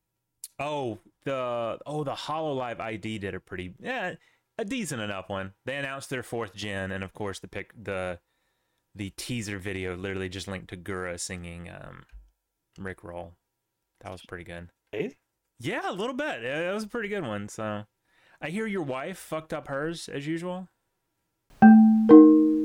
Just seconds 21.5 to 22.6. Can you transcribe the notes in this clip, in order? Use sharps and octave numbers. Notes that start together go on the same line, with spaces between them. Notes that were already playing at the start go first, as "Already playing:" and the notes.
A3
D#4 A#4